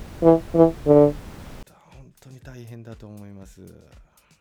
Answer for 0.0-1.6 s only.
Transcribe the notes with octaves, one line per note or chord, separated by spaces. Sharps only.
E3
E3
D3